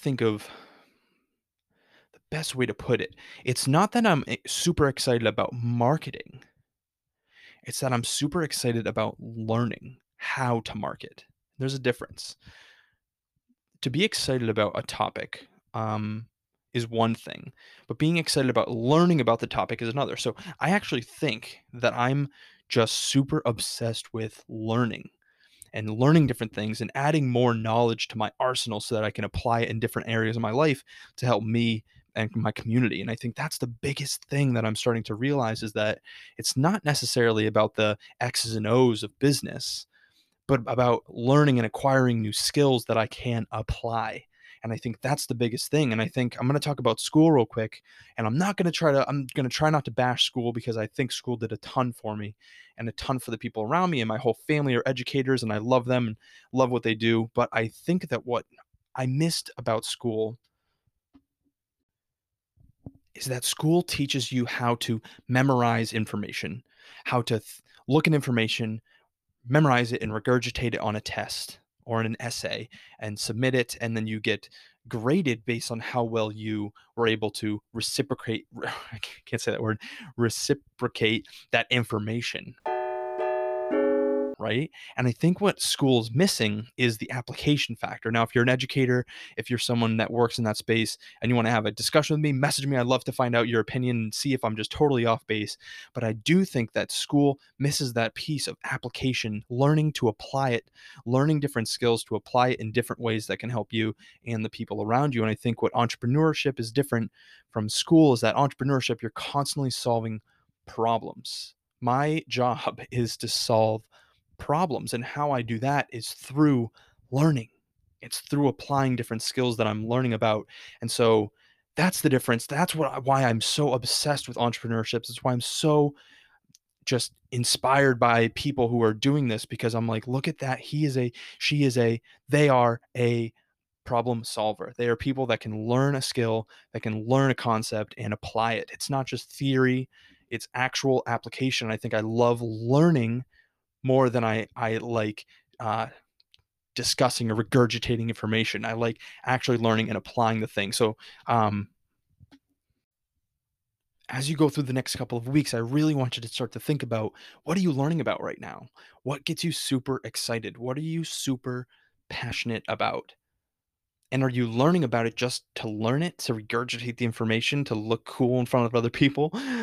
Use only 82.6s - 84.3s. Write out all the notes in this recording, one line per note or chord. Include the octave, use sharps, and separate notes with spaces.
F#4 A4 D#5 F#5 A5
F#4 A4 D#5 F#5 A5
C4 D#4 G#4 C#5